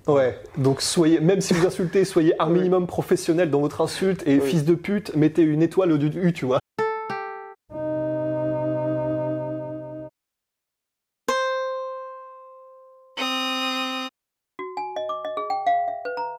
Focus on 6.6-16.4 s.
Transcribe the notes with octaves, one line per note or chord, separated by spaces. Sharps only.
A4
G4
C3 D#4
C5
C4 D#6
F#4
G#5
D#5
D6
D#5
G#4
G5
F5
E5
B4
A#5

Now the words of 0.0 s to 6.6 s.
Ouais, donc soyez, même si vous insultez, soyez un minimum professionnel dans votre insulte et Oui. fils de pute, mettez une étoile au-dessus du U, tu vois.